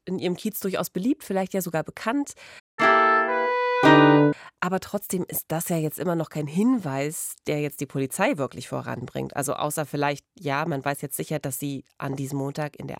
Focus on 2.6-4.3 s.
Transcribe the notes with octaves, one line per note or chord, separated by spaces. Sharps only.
A#3 E4 G4 A4
B4
D3 D#4 G4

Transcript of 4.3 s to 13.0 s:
Aber trotzdem ist das ja jetzt immer noch kein Hinweis, der jetzt die Polizei wirklich voranbringt. Also außer vielleicht, ja, man weiß jetzt sicher, dass sie an diesem Montag in der